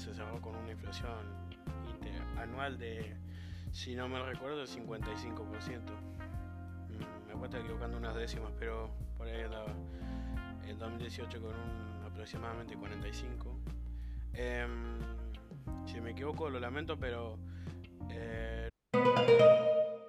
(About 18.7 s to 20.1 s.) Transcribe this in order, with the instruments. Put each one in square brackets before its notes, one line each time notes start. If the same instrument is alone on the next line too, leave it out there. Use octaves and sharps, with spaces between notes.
[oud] B3
B4
F5
A#4
D#5